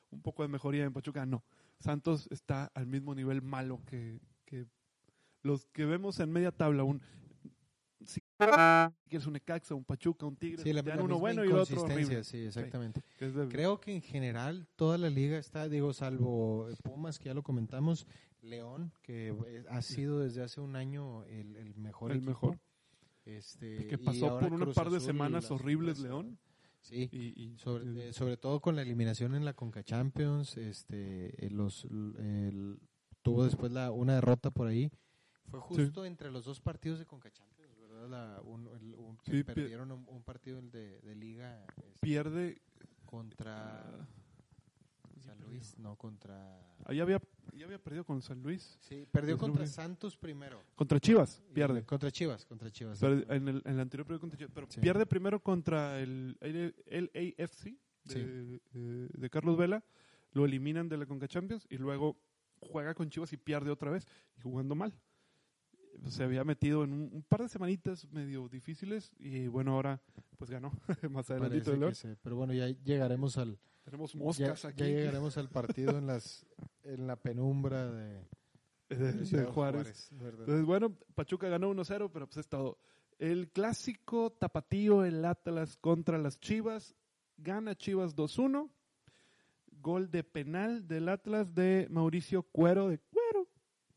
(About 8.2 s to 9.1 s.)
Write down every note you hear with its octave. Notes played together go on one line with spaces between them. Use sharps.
G#3
A3
D4
E3